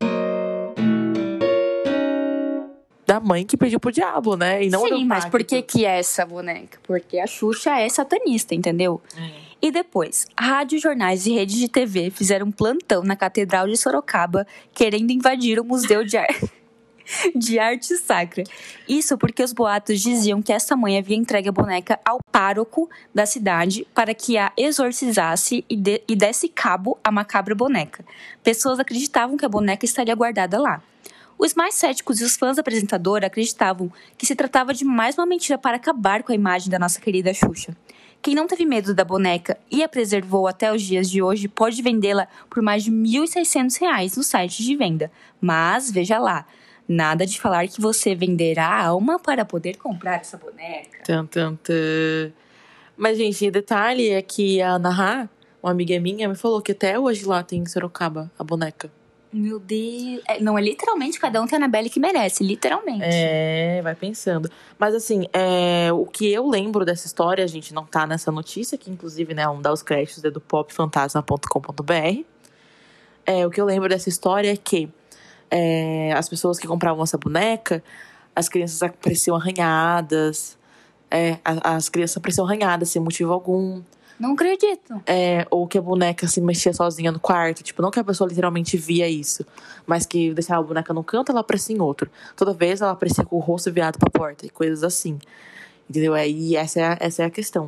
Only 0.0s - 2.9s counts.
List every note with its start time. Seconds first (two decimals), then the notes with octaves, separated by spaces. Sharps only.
0.01 F#3 A#3 C5 D#5
0.76 B2 E3 A3 F#4
1.15 G3
1.41 F4 A#4 C#5
1.85 C#4 D#4 F#4